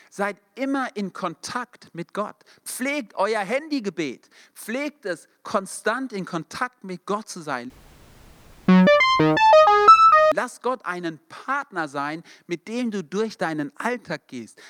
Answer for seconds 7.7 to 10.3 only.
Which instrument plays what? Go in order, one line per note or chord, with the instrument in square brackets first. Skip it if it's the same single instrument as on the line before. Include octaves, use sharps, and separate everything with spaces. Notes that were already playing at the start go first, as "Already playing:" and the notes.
[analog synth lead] F#3
D5
C6
D#3
A5
D#5
G#4
E6
D#5